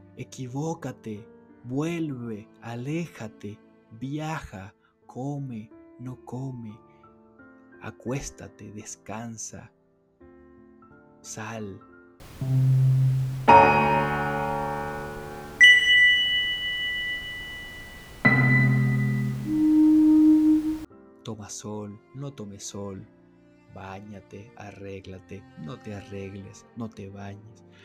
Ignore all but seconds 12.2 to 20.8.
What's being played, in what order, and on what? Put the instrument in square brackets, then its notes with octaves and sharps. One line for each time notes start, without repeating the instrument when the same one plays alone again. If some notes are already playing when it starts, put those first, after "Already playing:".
[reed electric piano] C3
[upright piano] D2 C#5 G#5 A#5 D#7
[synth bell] B6 F#7
[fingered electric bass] C3 G#3 B3 [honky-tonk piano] B6
[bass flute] D#4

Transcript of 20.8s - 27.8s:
toma sol, no tomes sol, Báñate, arréglate, no te arregles, no te bañes.